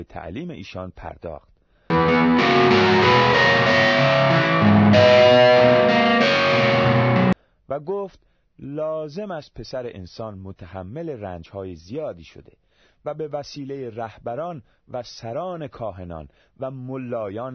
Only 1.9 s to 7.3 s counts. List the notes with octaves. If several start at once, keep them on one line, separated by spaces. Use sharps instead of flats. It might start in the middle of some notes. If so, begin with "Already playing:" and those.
Already playing: E3 G#4 B4
B3
A#3 F#4 A#4
G#2 F#4 A#4
B2 G#4 B4
A#3 A#4 C#5
B3 C#5 E5
C#3
E3
G#2
B2 B4 D#5
B2
A#3
A#3
A#3 A#4 C#5
B2
B2
F#3